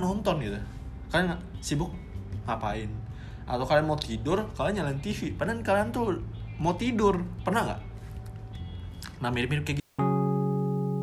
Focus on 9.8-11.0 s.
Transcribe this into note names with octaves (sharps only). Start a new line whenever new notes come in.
C#3 F#3 G#4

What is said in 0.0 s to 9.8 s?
nonton gitu? Kalian sibuk? Ngapain? Atau kalian mau tidur kalian nyalain TV padahal kalian tuh mau tidur. Pernah nggak nah mirip-mirip kayak